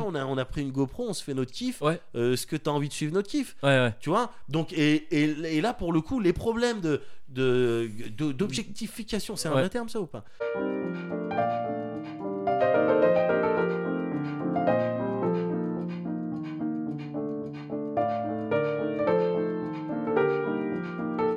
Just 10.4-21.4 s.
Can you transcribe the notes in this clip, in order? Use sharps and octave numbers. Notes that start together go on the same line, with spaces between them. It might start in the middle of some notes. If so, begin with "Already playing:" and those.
Already playing: A#4 D5
G3 C4 D#4
F3
A3 D4
G5
A#2 D5 F5
A3 D4
D#3
G3 D4
C3 D5 F5
C5 D#5
D#3 A#3 D#4 A#4 D5
A4 C5
F3 C5 D#5
D#5 G5
A#3 D4 G4 A#4
A4
F3 G4 A#4
A3 C4 D#4
D3
F3 A3 C4 D#4
F5
A#2 C5 D#5
C4
G3
F3 A4
A#3 D#4
F3
A#3 D#4
D#3
A#3 D#4
D3
A3 D4
D3
A3 D4
A2 D5 F5
D#4
A3
D3 A#4 D5
A3 D#4
D5
F3 A4 C5
A3 D#4
D#3
A#3 D4
A4
D3 G4 A#4
G3 A#3 D#4
F3
A#3 D#4
A4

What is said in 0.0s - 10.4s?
on, a, on a pris une GoPro, on se fait notre kiff, Ouais. ce que tu as envie de suivre notre kiff, tu vois donc et, et, et là pour le coup les problèmes de de de- d'objectification c'est un vrai terme ça ou pas?